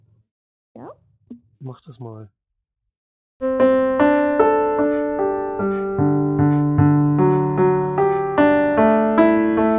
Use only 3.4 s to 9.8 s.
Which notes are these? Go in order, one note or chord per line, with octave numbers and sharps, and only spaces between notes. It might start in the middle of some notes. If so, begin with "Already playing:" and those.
Already playing: C4
C4
D4
A4
D4
G4
G3
D3
D3
D3
F#3
F#3
G4
D4
A3
E4
A3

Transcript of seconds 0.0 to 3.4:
Ja? Mach das mal.